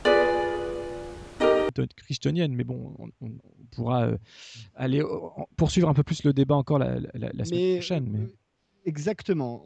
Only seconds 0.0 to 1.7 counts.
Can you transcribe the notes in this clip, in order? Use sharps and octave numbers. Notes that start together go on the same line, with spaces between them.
F4 G#4 B4 D5
D#4 G4 A#4 D#5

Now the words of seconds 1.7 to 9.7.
Christianienne, mais bon, on, pourra euh, aller poursuivre un peu plus le débat encore la, semaine prochaine. Mais... Euh, Exactement.